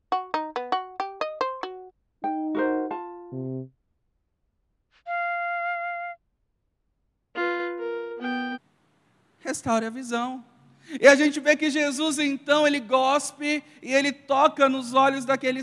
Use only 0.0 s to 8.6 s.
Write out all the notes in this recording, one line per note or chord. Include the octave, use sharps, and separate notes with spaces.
F#4
D#4
B3
F#4
G4
D#5
C5
F#4
D#4 G5
F#4 A#4 C5
F4 A5
C3
F5
F4 B4
A#4
B3 G5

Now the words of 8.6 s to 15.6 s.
Restaure a visão. E a gente vê que Jesus, então, ele gospe e ele toca nos olhos daquele